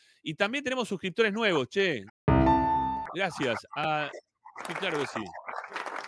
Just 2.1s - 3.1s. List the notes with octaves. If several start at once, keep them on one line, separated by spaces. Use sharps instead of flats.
C2
A5